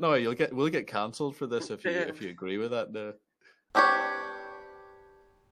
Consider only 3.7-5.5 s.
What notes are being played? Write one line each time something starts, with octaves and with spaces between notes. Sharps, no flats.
C4 D4 G4 B4 C#5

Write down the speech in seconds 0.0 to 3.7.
No, you'll get, we'll get cancelled for this if you, if you agree with that. No.